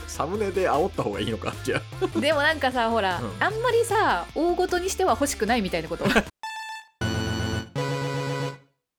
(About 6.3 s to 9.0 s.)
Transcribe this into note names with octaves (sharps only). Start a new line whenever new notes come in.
A5
F2 A2 F#6
C#3 B4